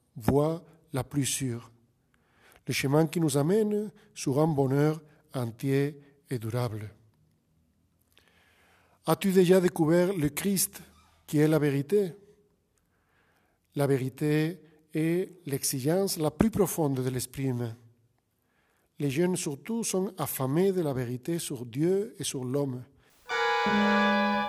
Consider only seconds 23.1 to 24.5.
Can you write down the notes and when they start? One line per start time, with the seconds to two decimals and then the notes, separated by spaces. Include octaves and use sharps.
23.29 A#4 B4 F#5 G#5 D6
23.66 G#3 D5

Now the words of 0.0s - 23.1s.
voie la plus sûre, le chemin qui nous amène sur un bonheur entier et durable. As-tu déjà découvert le Christ qui est la vérité? La vérité est l'exigence la plus profonde de l'esprit humain. Les jeunes surtout sont affamés de la vérité sur Dieu et sur l'homme,